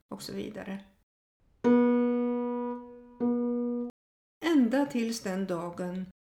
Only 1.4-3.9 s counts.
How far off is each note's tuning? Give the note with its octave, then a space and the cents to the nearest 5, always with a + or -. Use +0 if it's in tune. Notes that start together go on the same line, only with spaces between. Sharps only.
B3 -30
B3 -40